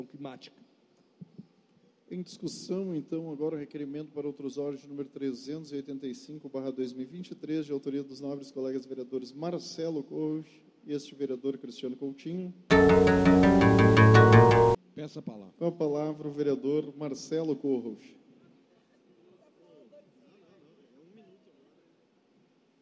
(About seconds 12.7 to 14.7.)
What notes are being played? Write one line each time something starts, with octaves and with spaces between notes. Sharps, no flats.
F#2 A4
F#2
F#3
F#2
G3
A2
A2
A2
A#2 F#4
A#2
A#2